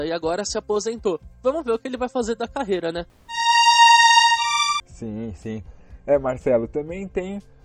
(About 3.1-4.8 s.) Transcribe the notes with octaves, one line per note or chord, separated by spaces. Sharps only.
A#5
D6